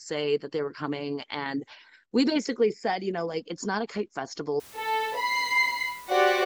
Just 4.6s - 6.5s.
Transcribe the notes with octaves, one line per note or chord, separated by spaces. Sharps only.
A4
B5 C7
F#4 G4 C5 D5 F#5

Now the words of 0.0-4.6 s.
say that they were coming. And we basically said, you know, like it's not a kite festival.